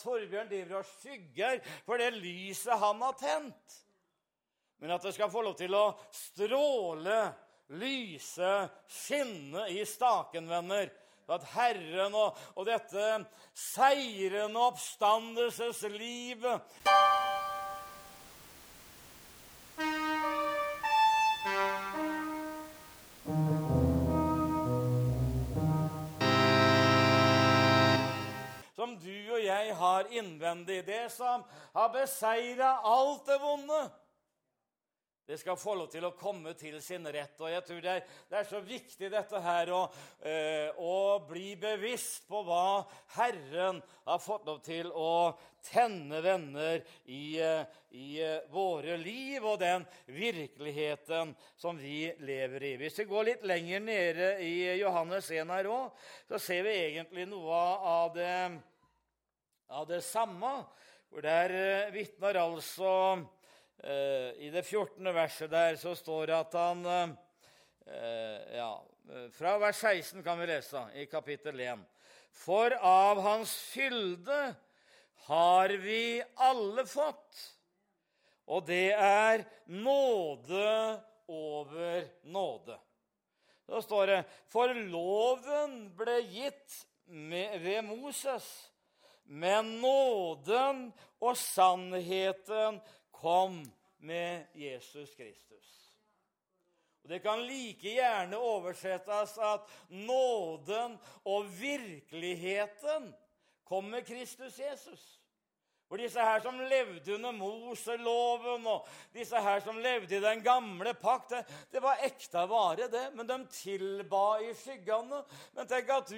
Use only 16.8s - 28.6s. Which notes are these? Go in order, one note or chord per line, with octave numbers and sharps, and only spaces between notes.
D5 G5 C6
D#4
D5
A5
G3
D#4
D#3
E2 C3
D#4
B2
C2
G2 D#3
G#2 C3 E4 G4 A#5